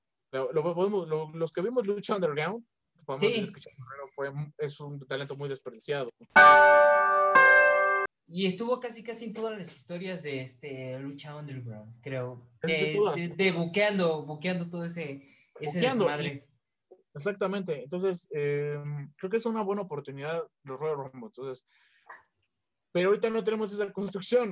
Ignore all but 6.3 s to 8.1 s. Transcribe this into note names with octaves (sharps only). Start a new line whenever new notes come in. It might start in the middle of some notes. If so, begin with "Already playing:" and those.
G4 D5 F#5 A5
C5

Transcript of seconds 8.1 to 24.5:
Y estuvo casi casi en todas las historias de este lucha underground, creo. Es de De, todas. de- de buqueando, buqueando todo ese, ese Buqueando, desmadre. Exactamente. Entonces, eh, creo que es una buena oportunidad los Royal Rumble. Entonces, pero ahorita no tenemos esa construcción.